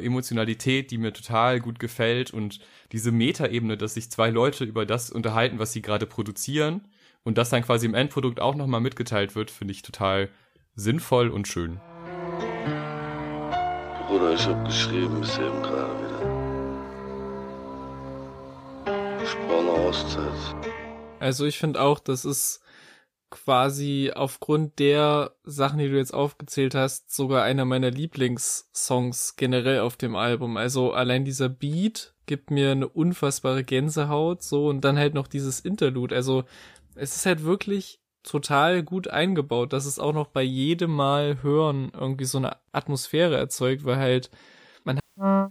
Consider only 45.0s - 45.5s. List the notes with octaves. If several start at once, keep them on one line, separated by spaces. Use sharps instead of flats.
G3